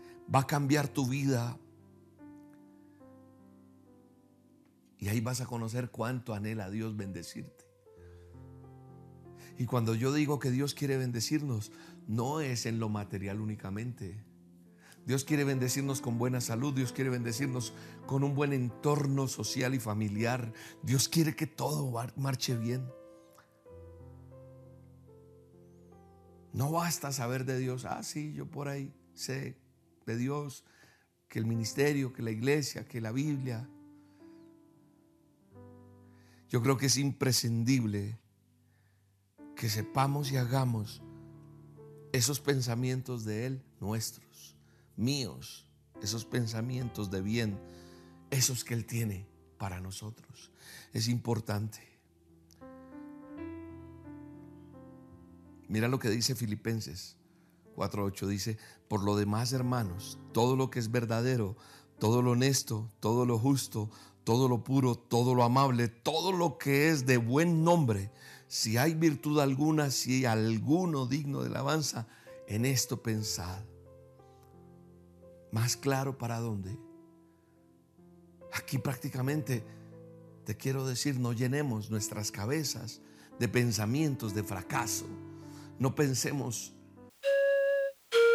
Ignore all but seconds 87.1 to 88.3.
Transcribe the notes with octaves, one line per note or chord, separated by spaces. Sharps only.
C#5
A#4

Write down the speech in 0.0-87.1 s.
va a cambiar tu vida. Y ahí vas a conocer cuánto anhela Dios bendecirte. Y cuando yo digo que Dios quiere bendecirnos, no es en lo material únicamente Dios quiere bendecirnos con buena salud, Dios quiere bendecirnos con un buen entorno social y familiar. Dios quiere que todo marche bien. No basta saber de Dios, ah, sí, yo por ahí sé de Dios, que el ministerio, que la iglesia, que la Biblia. Yo creo que es imprescindible que sepamos y hagamos esos pensamientos de Él nuestros, míos, esos pensamientos de bien, esos que Él tiene para nosotros. Es importante. Mira lo que dice Filipenses 4.8. Dice, por lo demás, hermanos, todo lo que es verdadero, todo lo honesto, todo lo justo, todo lo puro, todo lo amable, todo lo que es de buen nombre, si hay virtud alguna, si hay alguno digno de alabanza, en esto pensad. Más claro para dónde. Aquí prácticamente te quiero decir, no llenemos nuestras cabezas de pensamientos de fracaso. No pensemos